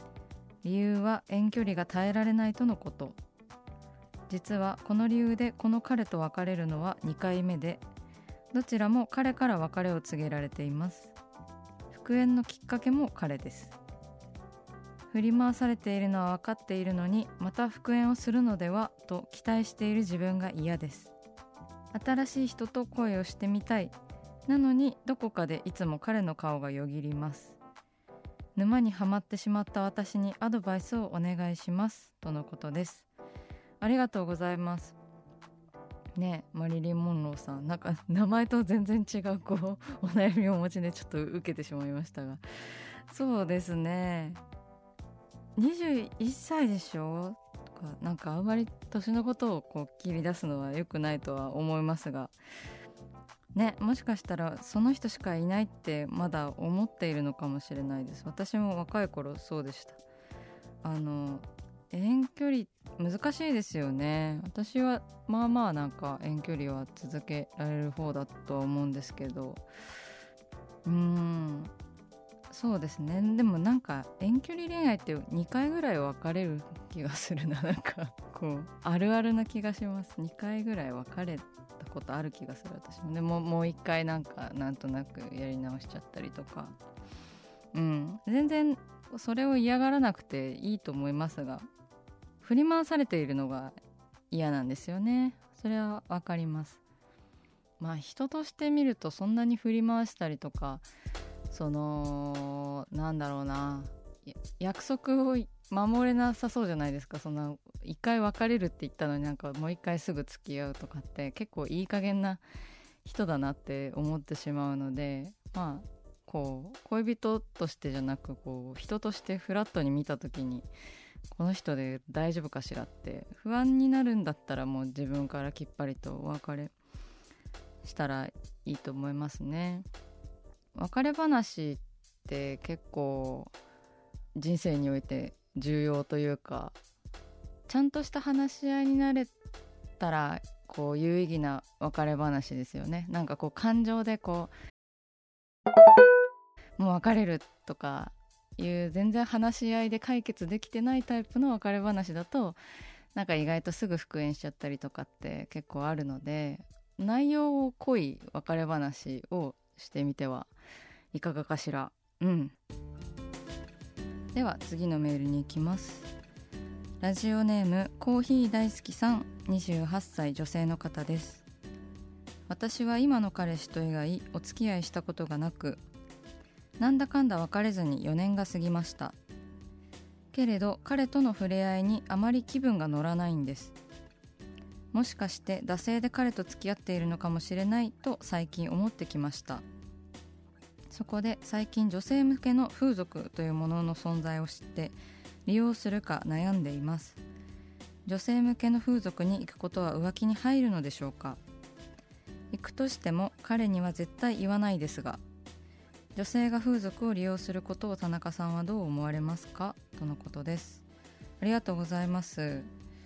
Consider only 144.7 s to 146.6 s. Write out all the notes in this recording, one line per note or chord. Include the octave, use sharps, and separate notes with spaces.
F5
E5
A5
B4